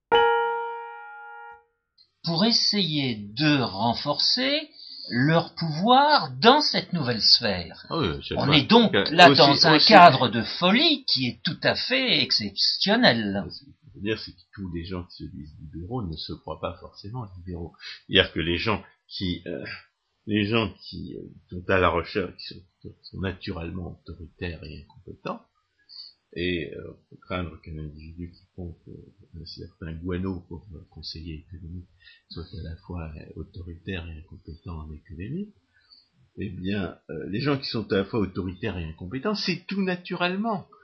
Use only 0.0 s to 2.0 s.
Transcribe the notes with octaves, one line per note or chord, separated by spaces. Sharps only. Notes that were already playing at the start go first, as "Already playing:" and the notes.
A#4 G#5 F#7